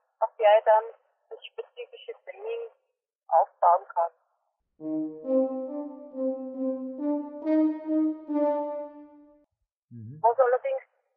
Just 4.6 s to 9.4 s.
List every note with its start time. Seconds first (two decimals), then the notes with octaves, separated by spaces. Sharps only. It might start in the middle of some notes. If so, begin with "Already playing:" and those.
4.80 D#3
5.25 C4
5.67 D4
6.12 C4
6.54 C4
6.99 D4
7.42 D#4
7.85 D#4
8.29 D4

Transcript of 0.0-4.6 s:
auf der ich dann das spezifische Training aufbauen kann.